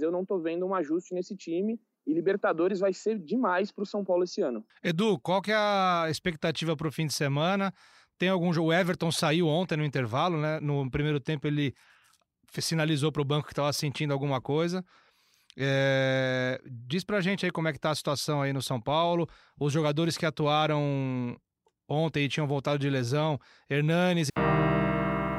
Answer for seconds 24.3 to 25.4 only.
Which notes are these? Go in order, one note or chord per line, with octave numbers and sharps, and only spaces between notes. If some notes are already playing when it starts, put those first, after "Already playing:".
C2 D#3 G3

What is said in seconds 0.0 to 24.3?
eu não estou vendo um ajuste nesse time e Libertadores vai ser demais para o São Paulo esse ano. Edu, qual que é a expectativa para o fim de semana? Tem algum jogo? O Everton saiu ontem no intervalo, né? No primeiro tempo ele sinalizou para o banco que estava sentindo alguma coisa. É, diz pra gente aí como é que tá a situação aí no São Paulo. Os jogadores que atuaram ontem e tinham voltado de lesão, Hernanes